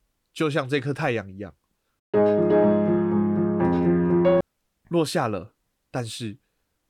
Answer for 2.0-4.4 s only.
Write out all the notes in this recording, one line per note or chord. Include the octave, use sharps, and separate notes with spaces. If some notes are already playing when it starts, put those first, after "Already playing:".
G#2 D#4 G#4
F3
D#4 G#4
G#2
F3
G#2
F3
F2
F3
F3
C#5